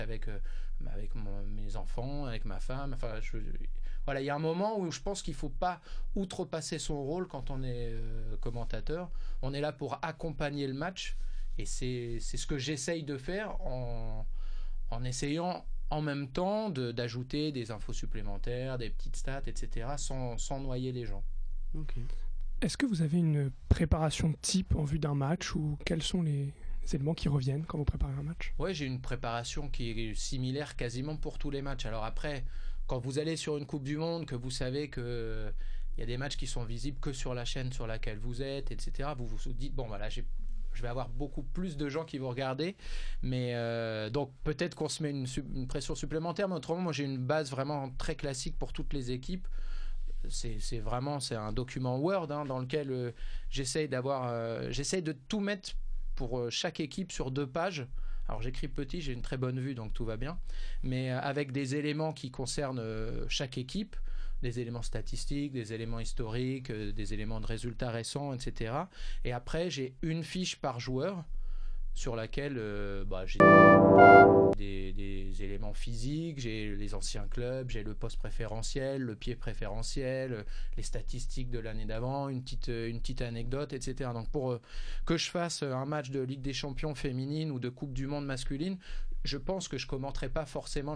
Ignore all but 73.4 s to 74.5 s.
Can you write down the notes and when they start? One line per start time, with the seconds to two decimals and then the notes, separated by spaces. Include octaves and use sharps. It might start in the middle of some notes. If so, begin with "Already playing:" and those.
Already playing: A1 G2 E3 G3 D5
73.97 F5